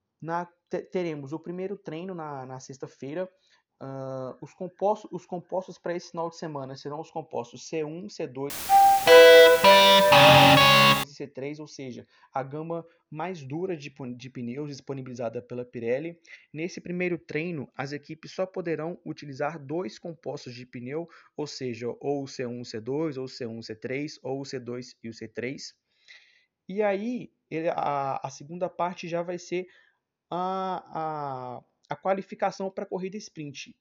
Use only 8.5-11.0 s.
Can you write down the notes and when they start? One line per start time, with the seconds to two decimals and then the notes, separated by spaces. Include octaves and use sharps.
8.70 G5
9.07 E4 B4
9.64 G3 D5
10.12 F2 C#3
10.57 G#3 C#5